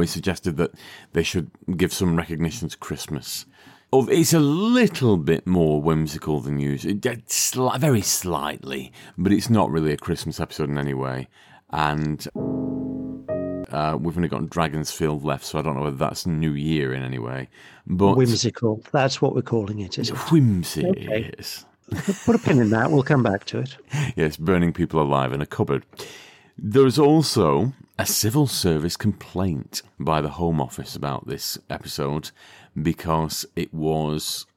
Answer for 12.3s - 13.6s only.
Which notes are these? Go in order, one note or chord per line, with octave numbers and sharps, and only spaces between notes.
F2 C3 D#3 G#3
F#2 C#3 F#3 D#5